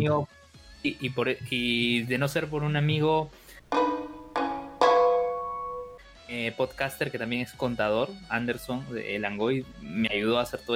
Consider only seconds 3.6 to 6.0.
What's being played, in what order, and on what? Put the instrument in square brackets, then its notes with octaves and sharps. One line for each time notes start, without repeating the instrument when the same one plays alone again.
[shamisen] D4 D#4 B4
E3 C#4
[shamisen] F3 E4 [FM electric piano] B4 C#6